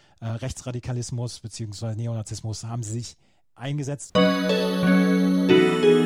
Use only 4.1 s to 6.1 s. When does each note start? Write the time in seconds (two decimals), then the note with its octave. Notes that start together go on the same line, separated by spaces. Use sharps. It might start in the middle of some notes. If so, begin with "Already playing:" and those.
4.15 F#3 C#4 B4 D#5
4.49 A4 C#5
4.83 F#3 C#4
5.49 E3 B3 D#4 F#4 A4
5.83 G#4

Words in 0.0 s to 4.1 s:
äh, Rechtsradikalismus beziehungsweise Neonazismus haben sich eingesetzt.